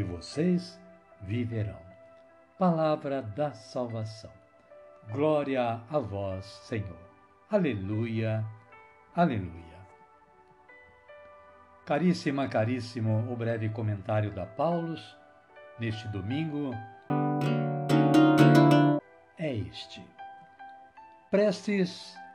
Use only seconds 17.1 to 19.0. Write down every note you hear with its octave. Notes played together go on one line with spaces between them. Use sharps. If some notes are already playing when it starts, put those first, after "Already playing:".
Already playing: D3 G3 B3 D4
D3 F#3 A#3
D3 F#3 A#3 C#4 D#4
D#4 F4
D3 F3 A#3 E4 F#4
D4 E4
D4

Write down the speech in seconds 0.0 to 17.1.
vocês viverão. Palavra da salvação. Glória a vós, Senhor. Aleluia, aleluia. Caríssima, caríssimo, o breve comentário da Paulus neste domingo